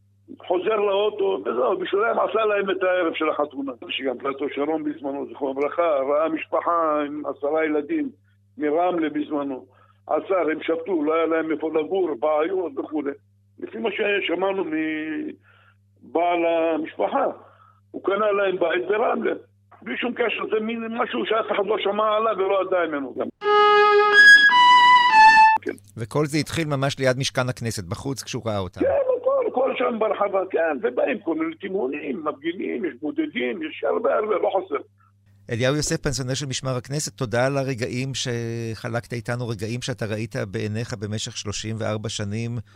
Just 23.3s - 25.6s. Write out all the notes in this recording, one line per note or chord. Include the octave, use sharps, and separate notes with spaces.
G#4
G#6
B5
A5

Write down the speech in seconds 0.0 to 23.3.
חוזר לאוטו, וזהו, בשבילם עשה להם את הערב של החתונה. שגם פלטו שרון בזמנו, זכרו לברכה, ראה משפחה עם עשרה ילדים מרמלה בזמנו. עצר, הם שבתו, לא היה להם איפה לגור, בעיות וכולי. לפי מה ששמענו מבעל המשפחה, הוא קנה להם בית ברמלה. בלי שום קשר, זה מין משהו שאף אחד לא שמע עליו ולא ידע ממנו גם